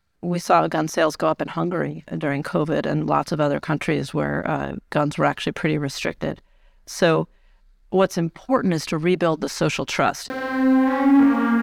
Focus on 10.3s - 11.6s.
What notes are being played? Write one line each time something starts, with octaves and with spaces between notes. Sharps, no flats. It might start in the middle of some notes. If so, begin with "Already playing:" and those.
Already playing: C4
C#4
A#3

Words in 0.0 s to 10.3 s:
We saw gun sales go up in Hungary during COVID and lots of other countries where uh, guns were actually pretty restricted. So what's important is to rebuild the social trust.